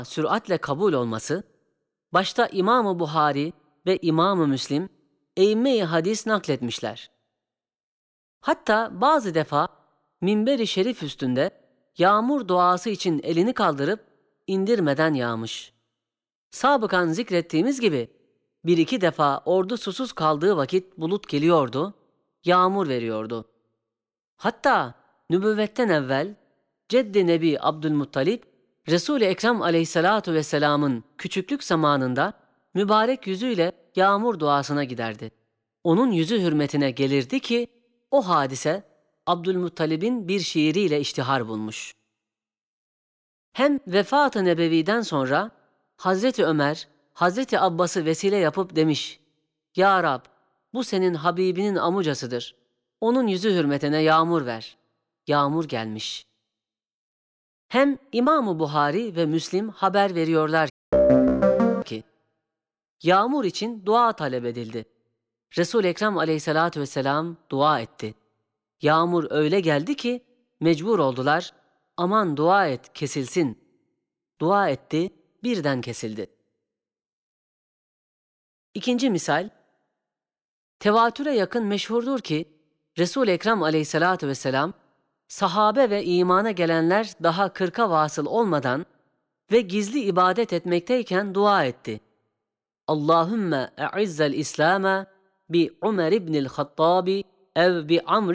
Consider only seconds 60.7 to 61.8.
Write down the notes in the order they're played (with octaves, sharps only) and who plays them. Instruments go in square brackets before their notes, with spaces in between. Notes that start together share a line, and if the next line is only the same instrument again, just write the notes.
[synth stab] C2 [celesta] D5
[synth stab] C3
C2
[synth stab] G3 [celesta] C5
[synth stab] A#3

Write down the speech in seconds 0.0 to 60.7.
süratle kabul olması, başta İmam-ı Buhari ve İmam-ı Müslim eğme-i hadis nakletmişler. Hatta bazı defa minber-i şerif üstünde yağmur duası için elini kaldırıp indirmeden yağmış. Sabıkan zikrettiğimiz gibi bir iki defa ordu susuz kaldığı vakit bulut geliyordu, yağmur veriyordu. Hatta nübüvvetten evvel Ceddi Nebi Abdülmuttalip, Resul-i Ekrem aleyhissalatu vesselamın küçüklük zamanında mübarek yüzüyle yağmur duasına giderdi. Onun yüzü hürmetine gelirdi ki o hadise Abdülmuttalib'in bir şiiriyle iştihar bulmuş. Hem vefat-ı nebeviden sonra Hazreti Ömer, Hazreti Abbas'ı vesile yapıp demiş, Ya Rab, bu senin Habibinin amucasıdır. Onun yüzü hürmetine yağmur ver. Yağmur gelmiş. Hem İmam-ı Buhari ve Müslim haber veriyorlar